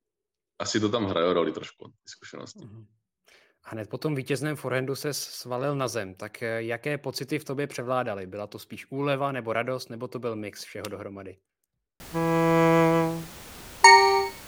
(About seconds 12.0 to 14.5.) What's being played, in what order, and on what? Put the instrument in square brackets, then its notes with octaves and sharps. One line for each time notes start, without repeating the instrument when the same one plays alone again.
[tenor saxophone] E3
[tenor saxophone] G4 [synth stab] A#5 C#7